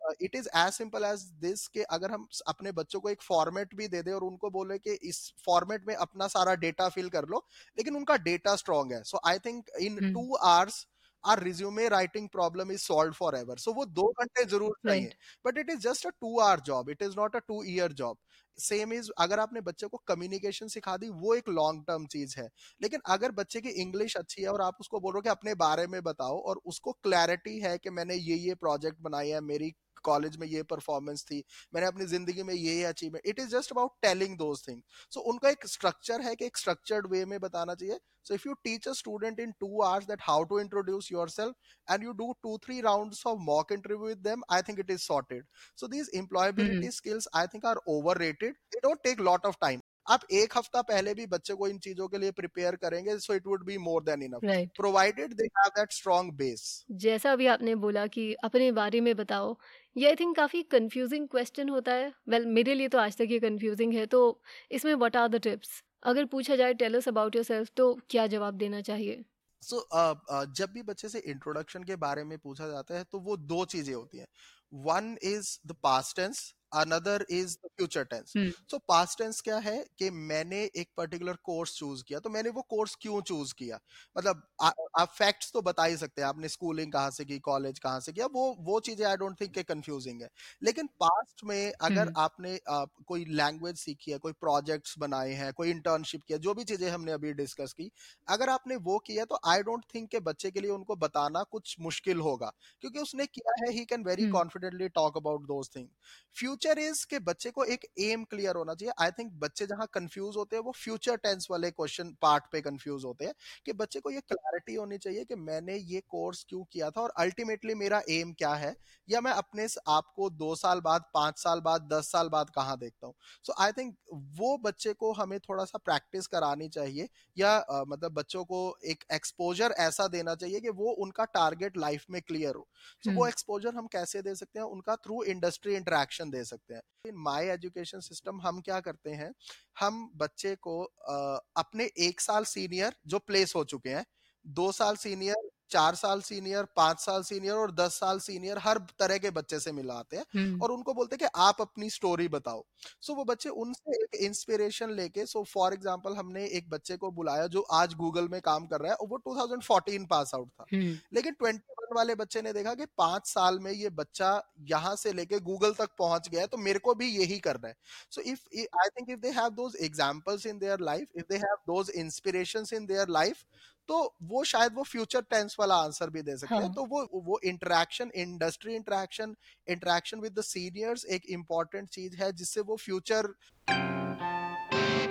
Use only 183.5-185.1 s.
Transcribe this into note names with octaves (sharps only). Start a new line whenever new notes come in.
F#2 C3 F4 G5 G6
F3 A5
D#2 G#2 C3 A3 G4 C5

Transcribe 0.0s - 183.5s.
it is as simple as this के अगर हम अपने बच्चों को एक फॉर्मेट भी दे दे और उनको बोले कि इस फॉर्मेट में अपना सारा डेटा फिल कर लो लेकिन उनका डेटा स्ट्रॉन्ग है so I think in two hours our resume writing problem is solve for ever so वो दो घंटे ज़रूर चाहिए but it is just a two hour job it is not a two year job same is अगर आपने बच्चे को communication सिखा दी वो एक लॉन्ग टर्म चीज़ है। लेकिन अगर बच्चे की इंग्लिश अच्छी है और आप उसको बोलो कि अपने बारे में बताओ और उसको क्लैरिटी है कि मैंने ये ये प्रोजेक्ट बनाई है मेरी कॉलेज में ये परफॉर्मेंस थी मैंने अपनी ज़िंदगी में ये achievement it is just about telling those thing so उनका एक स्ट्रक्चर है कि एक स्ट्रक्चर्ड वे में बताना चाहिए। So if you teach a student in two hours that how to introduce yourself and you do two three rounds of mock interview with them i think it is sorted so these employability mm-hmm. skills i think are they don't take lot of time. आप एक हफ़्ता पहले भी बच्चे को इन चीज़ों के लिए प्रिपेयर करेंगे so it would be more than enough provided they have that strong base जैसा अभी आपने बोला कि अपने बारे में बताओ ये आई थिंक काफ़ी कंफ्यूजिंग क्वेश्चन होता है। वेल well, मेरे लिए तो आज तक ये कंफ्यूजिंग है तो इसमें व्हाट आर द टिप्स अगर पूछा जाए टेल अस अबाउट योरसेल्फ तो क्या जवाब देना चाहिए? सो so, uh, uh, जब भी बच्चे से इंट्रोडक्शन के बारे में पूछा जाता है तो वो दो चीज़ें होती हैं। One is the past tense another is the future tense so past tense क्या है कि मैंने एक पर्टिकुलर कोर्स चूज़ किया तो मैंने वो कोर्स क्यों चूज़ किया? मतलब आ, आप फैक्ट्स तो बता ही सकते हैं आपने स्कूलिंग कहाँ से की कॉलेज कहाँ से किया वो वो चीज़ें आई डोंट थिंक कंफ्यूजिंग है। लेकिन पास्ट में अगर hmm. आपने आ, कोई लैंग्वेज सीखी है कोई प्रोजेक्ट्स बनाए हैं कोई इंटर्नशिप किया जो भी चीज़ें हमने अभी डिस्कस की अगर आपने वो किया तो आई डोंट थिंक के बच्चे के लिए उनको बताना कुछ मुश्किल होगा क्योंकि उसने किया है ही can very confidently talk about those thing future future is के बच्चे को एक एम क्लियर होना चाहिए। आई थिंक बच्चे जहाँ कंफ्यूज होते हैं वो फ्यूचर टेंस वाले क्वेश्चन पार्ट पे कंफ्यूज होते हैं कि बच्चे को ये क्लैरिटी होनी चाहिए कि मैंने ये कोर्स क्यों किया था और अल्टीमेटली मेरा एम क्या है? या मैं अपने आप को दो साल बाद पाँच साल बाद दस साल बाद कहाँ देखता हूँ? सो आई थिंक वो बच्चे को हमें थोड़ा सा प्रैक्टिस करानी चाहिए या uh, मतलब बच्चों को एक एक्सपोजर ऐसा देना चाहिए कि वो उनका टारगेट लाइफ में क्लियर हो। सो so, वो एक्सपोजर हम्म। हम कैसे दे सकते हैं? उनका थ्रू इंडस्ट्री इंटरेक्शन दे सकते हैं। इन माई एजुकेशन सिस्टम हम क्या करते हैं? हम बच्चे को अपने एक साल सीनियर जो प्लेस हो चुके हैं, दो साल सीनियर चार साल सीनियर पाँच साल सीनियर और दस साल सीनियर हर तरह के बच्चे से मिलाते हैं और उनको बोलते हैं कि आप अपनी स्टोरी बताओ। सो so, वो बच्चे उनसे एक इंस्पिरेशन लेके सो फॉर एग्जांपल हमने एक बच्चे को बुलाया जो आज गूगल में काम कर रहा है और वो 2014 पास आउट था। लेकिन 21 वाले बच्चे ने देखा कि पाँच साल में ये बच्चा यहाँ से लेके गूगल तक पहुँच गया है तो मेरे को भी यही करना है। So if I think if they have those examples in their life if they have those inspirations in their life तो वो शायद वो फ्यूचर टेंस वाला आंसर भी दे सकते हाँ. हैं। तो वो वो interaction industry interaction interaction with the seniors एक इंपॉर्टेंट चीज़ है जिससे वो फ्यूचर